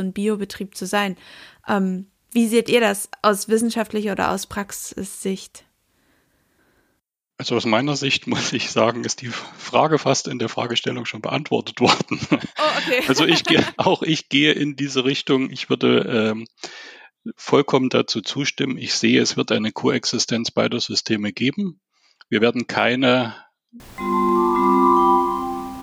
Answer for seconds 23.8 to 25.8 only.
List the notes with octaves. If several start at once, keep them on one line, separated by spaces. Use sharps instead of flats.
G3 B3 F4 C6
A5
C6
D6
B5
G3 C4 F4
D6
C6
B5
G5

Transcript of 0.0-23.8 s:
ein Biobetrieb zu sein. Ähm, wie seht ihr das aus wissenschaftlicher oder aus Praxissicht? Also aus meiner Sicht muss ich sagen, ist die Frage fast in der Fragestellung schon beantwortet worden. Oh, okay. Also ich gehe, auch ich gehe in diese Richtung. Ich würde ähm, vollkommen dazu zustimmen. Ich sehe, es wird eine Koexistenz beider Systeme geben. Wir werden keine